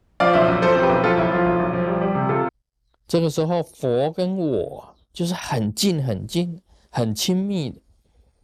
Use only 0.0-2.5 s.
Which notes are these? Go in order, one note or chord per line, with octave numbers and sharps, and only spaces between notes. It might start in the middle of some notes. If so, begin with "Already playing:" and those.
F3 D5 F5
B1 C5 E5
B1
F3 A4 C5
C4
G4 B4
B1
F3 F4 A4
B1 E4
F3 F4
B1
B1
F3
G3
G3
C3
C3 F4 A4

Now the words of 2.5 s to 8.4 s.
这个时候，佛跟我就是很近、很近、很亲密的，